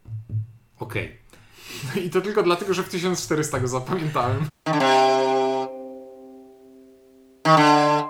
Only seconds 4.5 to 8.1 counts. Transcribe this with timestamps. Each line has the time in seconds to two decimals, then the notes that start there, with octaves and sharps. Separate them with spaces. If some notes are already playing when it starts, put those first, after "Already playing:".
4.66 D#3
4.73 D3
4.80 C3
7.45 D#3
7.57 D3